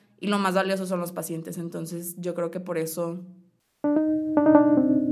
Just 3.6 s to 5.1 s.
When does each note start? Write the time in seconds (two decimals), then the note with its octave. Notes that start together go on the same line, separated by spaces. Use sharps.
3.84 D4
3.96 D#4
4.37 D4
4.46 D#4
4.55 D4
4.77 C4